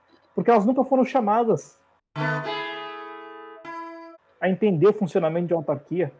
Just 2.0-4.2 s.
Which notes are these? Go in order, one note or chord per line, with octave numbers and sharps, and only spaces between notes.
D3 A3 B3
A3 E4 G#4
E4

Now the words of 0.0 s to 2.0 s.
Porque elas nunca foram chamadas